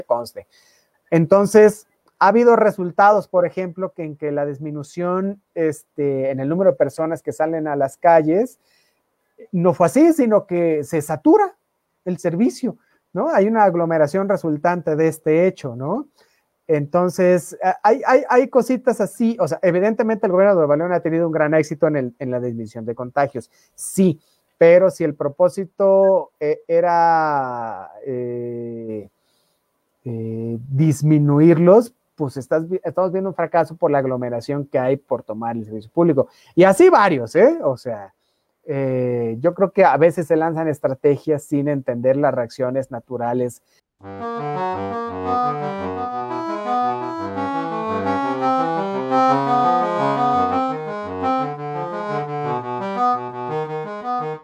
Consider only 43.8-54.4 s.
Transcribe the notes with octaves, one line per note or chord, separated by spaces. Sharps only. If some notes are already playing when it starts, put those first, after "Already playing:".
G2
A#3
D3
F#3
G2
A#3
F#2
B3
D3
G3
F#2
B3
B2
E4
G#3
B3
B2
E4
G2
C#4
E3
A3
G2
C#4
C3
C4
E3
G3
C3
C4
C#3
B3
F3
G#3
C#3
B3
F#2
C4
D#3
G#3
F#2
C4
D3
D3
F3
G#3
D3
D3
B2
B2
G3
B3
B2
B2
D#3
D#3
G#3
B3
D#3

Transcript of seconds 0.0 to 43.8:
conste. Entonces, ha habido resultados, por ejemplo, que en que la disminución este, en el número de personas que salen a las calles no fue así, sino que se satura el servicio, ¿no? Hay una aglomeración resultante de este hecho, ¿no? Entonces, hay, hay, hay, cositas así, o sea, evidentemente el gobierno de Nueva León ha tenido un gran éxito en, el, en la disminución de contagios, sí, pero si el propósito eh, era eh, eh, disminuirlos, pues estás, estamos viendo un fracaso por la aglomeración que hay por tomar el servicio público. Y así varios, ¿eh? O sea, eh, yo creo que a veces se lanzan estrategias sin entender las reacciones naturales